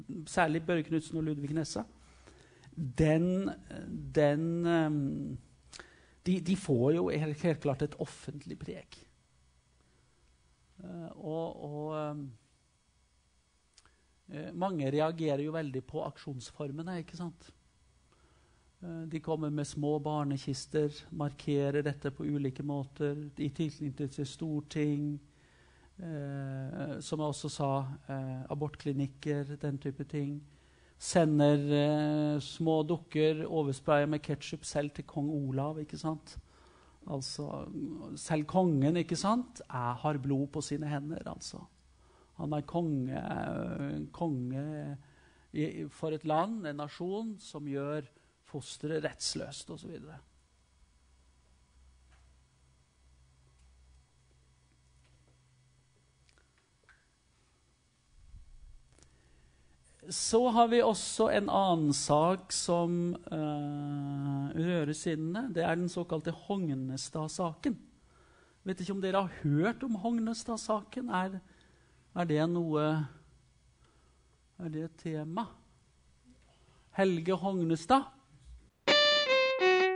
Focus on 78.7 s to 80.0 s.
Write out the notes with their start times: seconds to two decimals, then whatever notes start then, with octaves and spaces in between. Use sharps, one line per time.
78.88 D5
79.28 C5
79.61 F#4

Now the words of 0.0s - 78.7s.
særlig Børre Knutsen og Ludvig Nessa, den, den ehm, de, de, får jo helt, helt, klart et offentlig preg. Uh, og, og uh, mange reagerer jo veldig på aksjonsformene, ikke sant? Uh, de kommer med små barnekister, markerer dette på ulike måter i tilknytning til storting. som jeg også sa, abortklinikker, den type ting sender eh, små dukker overspraya med ketsjup selv til kong Olav. ikke sant? Altså, Selv kongen ikke sant, er, har blod på sine hender. altså. Han er konge, konge i, for et land, en nasjon, som gjør fosteret rettsløst osv. så har vi også en annen sak som uh, rører sinnene. Det er den såkalte Hognestad-saken. Vet ikke om dere har hørt om Hognestad-saken? Er, er, det noe Er det et tema? Helge Hognestad.